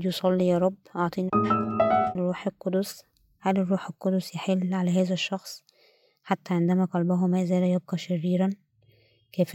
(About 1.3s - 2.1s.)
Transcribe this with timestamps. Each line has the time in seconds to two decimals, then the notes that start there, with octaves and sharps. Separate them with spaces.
1.32 A2 G#3 D#6
1.50 E6
1.80 E5
1.90 F#5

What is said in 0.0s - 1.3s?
يصلي يا رب أعطيني